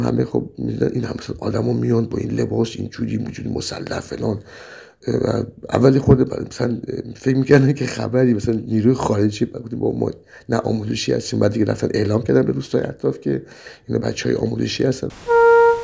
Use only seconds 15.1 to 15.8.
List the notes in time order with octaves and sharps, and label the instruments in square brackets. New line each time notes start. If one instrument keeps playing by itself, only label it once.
[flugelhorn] A#4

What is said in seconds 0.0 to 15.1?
همه خب این هم آدم میان با این لباس اینجوری اینجوری مسلح فلان. اولی خود مثلا فکر می‌کردن که خبری مثلا نیروی خارجی بودیم با ما نه آموزشی هستیم. بعد دیگه رفتن اعلام کردن به روستای اطراف که اینا بچه های آموزشی هستن